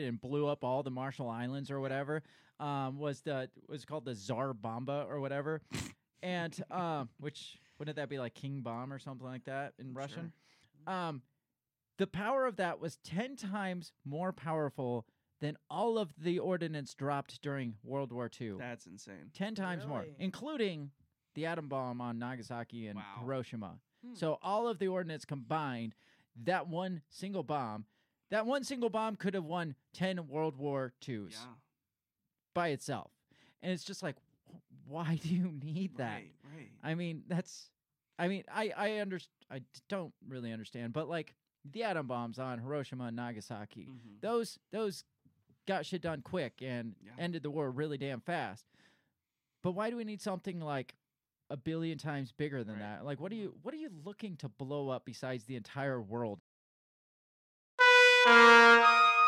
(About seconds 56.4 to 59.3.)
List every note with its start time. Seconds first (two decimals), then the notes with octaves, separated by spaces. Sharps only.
57.80 B4
58.26 A#3
58.83 D#6